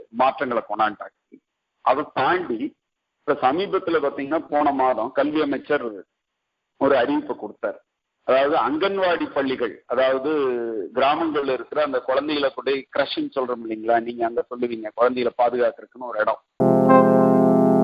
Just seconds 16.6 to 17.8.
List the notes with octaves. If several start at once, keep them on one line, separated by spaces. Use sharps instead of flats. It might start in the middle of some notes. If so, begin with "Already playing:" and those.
Already playing: C3 F3 G#3
C4 C5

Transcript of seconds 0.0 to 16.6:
மாற்றங்களை கொண்டாண்டாங்க. அதை தாண்டி இப்ப சமீபத்துல பாத்தீங்கன்னா போன மாதம் கல்வி அமைச்சர் ஒரு அறிவிப்பை கொடுத்தாரு. அதாவது அங்கன்வாடி பள்ளிகள் அதாவது கிராமங்கள்ல இருக்கிற அந்த குழந்தைகளை கொண்டு கிரஷ்ன்னு சொல்றோம் இல்லைங்களா? நீங்க அங்க சொல்லுவீங்க குழந்தைகளை பாதுகாக்கிறதுக்குன்னு ஒரு இடம்.